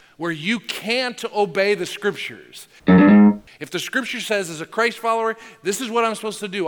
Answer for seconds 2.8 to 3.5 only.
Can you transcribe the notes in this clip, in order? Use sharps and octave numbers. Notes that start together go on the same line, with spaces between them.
F#2
G2
G#2